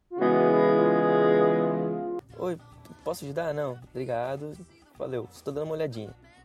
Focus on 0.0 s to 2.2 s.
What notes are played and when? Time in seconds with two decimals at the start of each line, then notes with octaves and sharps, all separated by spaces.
0.10 F4
0.18 C#3 E3 G#3 B3 F#4
0.48 E4
0.78 F4